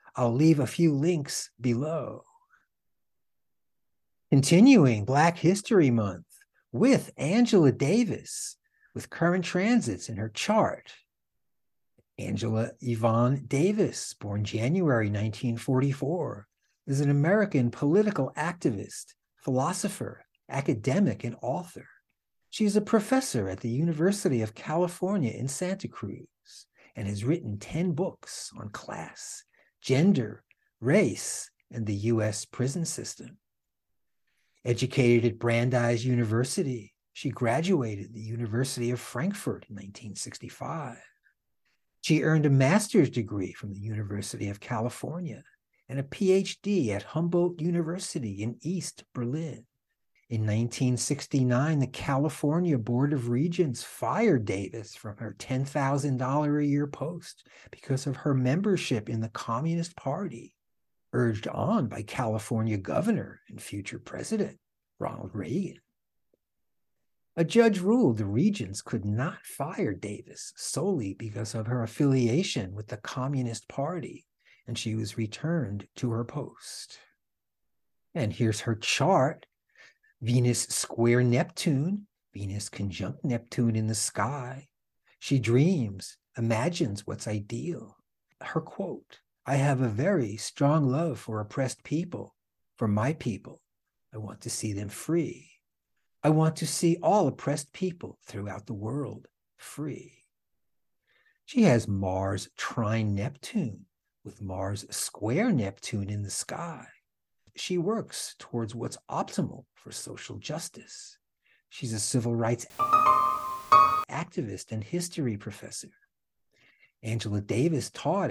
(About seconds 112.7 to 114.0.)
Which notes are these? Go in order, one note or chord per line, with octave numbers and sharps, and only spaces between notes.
D6
D#6
C6 D6
C#6 D#6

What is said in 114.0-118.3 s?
activist and history professor. Angela Davis taught